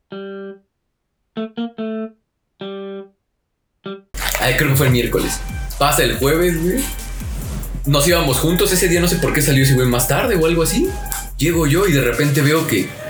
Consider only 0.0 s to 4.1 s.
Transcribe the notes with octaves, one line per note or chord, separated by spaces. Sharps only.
G3
A3
A#3
A3
G3
G3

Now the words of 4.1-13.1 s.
Ay, creo que fue el miércoles. Pasa el jueves, güey. Nos íbamos juntos. Ese día no sé por qué salió ese güey más tarde o algo así. Llego yo y de repente veo que